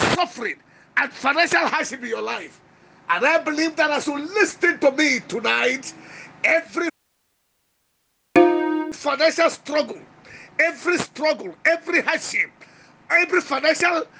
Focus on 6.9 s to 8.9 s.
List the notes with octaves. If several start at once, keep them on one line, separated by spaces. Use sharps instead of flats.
D#4 F4 C5 F5